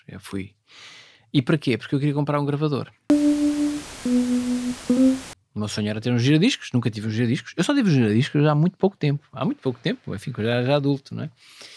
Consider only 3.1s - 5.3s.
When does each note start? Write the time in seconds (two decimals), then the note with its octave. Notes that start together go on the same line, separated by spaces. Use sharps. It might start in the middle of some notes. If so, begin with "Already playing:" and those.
Already playing: D4
4.05 B3
4.90 B3
4.97 C4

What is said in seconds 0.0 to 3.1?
Eu fui. E para quê? Porque eu queria comprar um gravador.